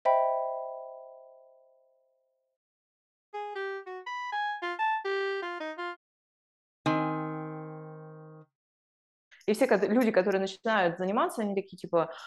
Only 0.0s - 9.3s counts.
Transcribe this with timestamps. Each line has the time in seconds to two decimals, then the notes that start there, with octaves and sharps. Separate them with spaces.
0.05 C5 D#5 E5 G5 B5
3.34 G#4
3.55 G4
3.86 F#4
4.06 B5
4.32 G#5
4.62 F4
4.79 A5
5.04 G4
5.42 F4
5.60 D#4
5.78 F4
6.86 D#3 C4 G#5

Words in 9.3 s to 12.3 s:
И все люди, которые начинают заниматься, они такие типа,